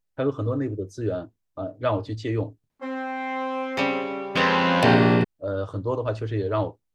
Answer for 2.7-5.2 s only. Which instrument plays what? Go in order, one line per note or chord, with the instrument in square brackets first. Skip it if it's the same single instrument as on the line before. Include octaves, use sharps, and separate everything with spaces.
[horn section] C4
[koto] C#3 G3
[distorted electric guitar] F2 [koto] G#3 C4 [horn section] C#4 B4 C5
[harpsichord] A#1 [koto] C3 [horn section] A#3 D4 F#4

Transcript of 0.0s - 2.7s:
它有很多内部的资源啊，让我去借用。